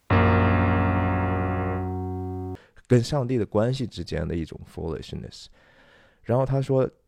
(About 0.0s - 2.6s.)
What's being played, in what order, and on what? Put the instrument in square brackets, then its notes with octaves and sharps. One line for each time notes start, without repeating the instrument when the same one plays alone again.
[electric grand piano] A#1 A#3 [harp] F#2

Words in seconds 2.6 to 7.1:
跟上帝的关系之间的一种 foolishness。然后他说，